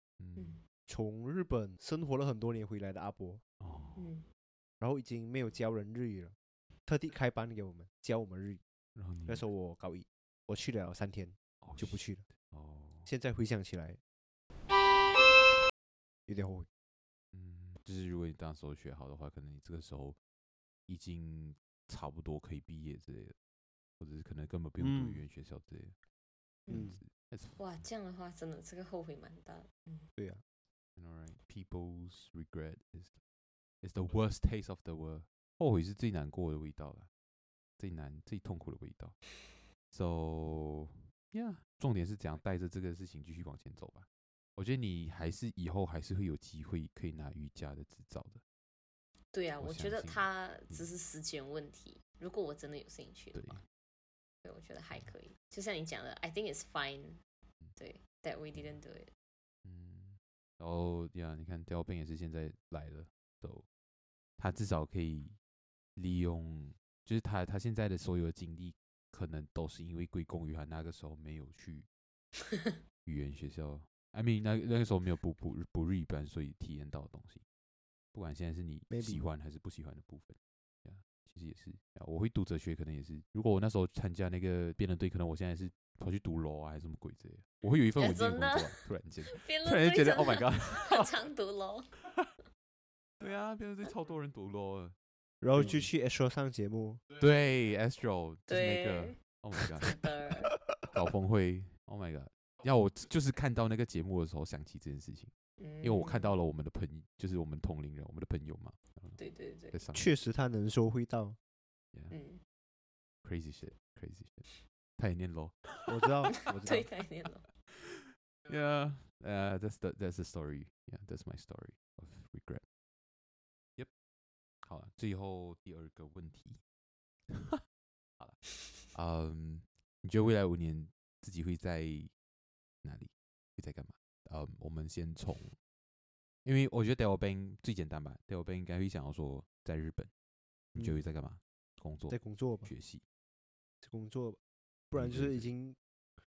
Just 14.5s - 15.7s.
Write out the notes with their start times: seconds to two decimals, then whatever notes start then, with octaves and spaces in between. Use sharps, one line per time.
14.70 G4 B5
15.16 C5 E6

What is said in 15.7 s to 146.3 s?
有点后悔。嗯，就是如果你当时候学好的话，可能你这个时候已经差不多可以毕业之类的，或者是可能根本不用读语言学校之类的。嗯，哇，这样的话真的这个后悔蛮大的。嗯，对呀。Alright, people's regret is is the worst taste of the world. 后悔是最难过的味道了，最难、最痛苦的味道。So 呀，重点是怎样带着这个事情继续往前走吧。我觉得你还是以后还是会有机会可以拿瑜伽的执照的。对啊，我，我觉得他只是时间问题。嗯、如果我真的有兴趣的话，对，对，我觉得还可以。就像你讲的，I think it's fine。对，that we didn't do it。嗯，然后呀，你看 Delvin 也是现在来了，都他至少可以利用，就是他他现在的所有的经历，可能都是因为归功于他那个时候没有去语言学校。I mean，那那个时候没有补补补日语班，所以体验到的东西。不管现在是你喜欢还是不喜欢的部分，，Maybe. 其实也是。我会读哲学，可能也是。如果我那时候参加那个辩论队，可能我现在是跑去读 law 啊，还是什么鬼之类的。我会有一份稳定的工作，啊，突然间，突然间觉得 Oh my God，很常读 law。对啊，辩论队超多人读 law，然后就去 Astro 上节目。对，Astro 就是那个 Oh my God，搞峰会 Oh my God，要我就是看到那个节目的时候想起这件事情。因为我看到了我们的朋友，就是我们同龄人，我们的朋友嘛。对对对，确实他能说会道。嗯，crazy shit，crazy shit，他也念咯。我知道，我知道， 对，他也念咯。Yeah，呃，that's the that's the story. Yeah, that's my story of regret. Yep。好了，最后第二个问题。好了，嗯，你觉得未来五年自己会在哪里？会在干嘛？呃、嗯，我们先从，因为我觉得 Delvin Bang 最简单吧，Delvin Bang 应该会想要说在日本，你觉得在干嘛？工作？在工作吧，学习，在工作，不然就是已经